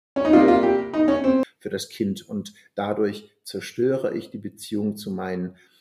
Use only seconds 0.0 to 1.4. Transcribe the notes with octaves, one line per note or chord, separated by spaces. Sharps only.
C#4
D#4
C3 G3 A#3 F4
F4
G4
D#4
C#4
C4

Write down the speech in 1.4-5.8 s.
für das Kind und dadurch zerstöre ich die Beziehung zu meinen